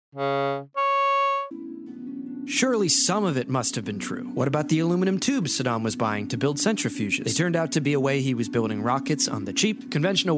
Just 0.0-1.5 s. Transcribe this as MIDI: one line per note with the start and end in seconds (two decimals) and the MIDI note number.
0.15 0.60 49
0.77 1.45 73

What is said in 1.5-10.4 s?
Surely some of it must have been true. What about the aluminum tubes Saddam was buying to build centrifuges? They turned out to be a way he was building rockets on the cheap, conventional